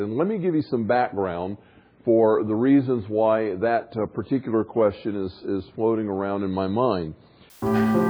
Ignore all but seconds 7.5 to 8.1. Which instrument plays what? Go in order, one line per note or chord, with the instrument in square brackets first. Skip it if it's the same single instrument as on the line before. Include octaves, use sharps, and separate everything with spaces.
[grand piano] A2 [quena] G4
[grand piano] F3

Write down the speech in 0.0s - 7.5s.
And let me give you some background for the reasons why that uh, particular question is, is floating around in my mind.